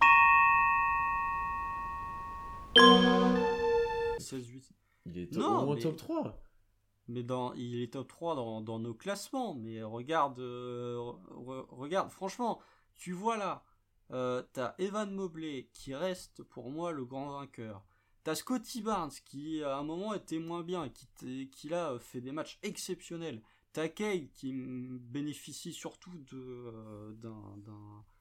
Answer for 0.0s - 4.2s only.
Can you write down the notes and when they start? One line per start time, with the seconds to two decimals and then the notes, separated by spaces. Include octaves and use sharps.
0.01 A#5 C#6 A#6 D#7 E7
2.76 F#3 B3 A#4 C6 G#6 G7
3.35 A5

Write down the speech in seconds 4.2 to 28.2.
C'est 16-8. Il est Non, au moins mais- top 3 Mais dans, il est top 3 dans, dans nos classements. Mais regarde, euh, re- regarde, franchement, tu vois là, euh, t'as Evan Mobley qui reste pour moi le grand vainqueur. T'as Scotty Barnes qui à un moment était moins bien qui, qui là fait des matchs exceptionnels. T'as Cade qui bénéficie surtout de euh, d'un